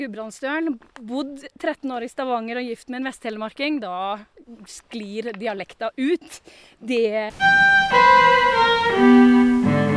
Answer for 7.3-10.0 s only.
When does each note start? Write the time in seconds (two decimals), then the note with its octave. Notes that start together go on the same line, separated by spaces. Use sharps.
7.41 G5
7.92 B4 C5
8.56 A#4
8.93 B3 G4
9.63 G#2 D3